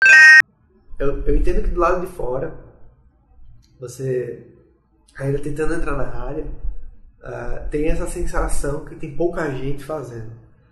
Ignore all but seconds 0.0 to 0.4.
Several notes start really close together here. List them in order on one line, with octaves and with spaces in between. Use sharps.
G6 E7 D#7 A#6